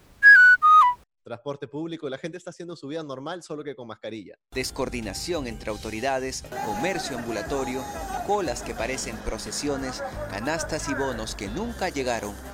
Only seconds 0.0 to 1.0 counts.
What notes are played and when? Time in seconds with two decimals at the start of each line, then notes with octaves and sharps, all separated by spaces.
0.24 G#6
0.36 F#6
0.63 D#6
0.82 B5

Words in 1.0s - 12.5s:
transporte público, la gente está haciendo su vida normal solo que con mascarilla. Descoordinación entre autoridades, comercio ambulatorio, colas que parecen procesiones, canastas y bonos que nunca llegaron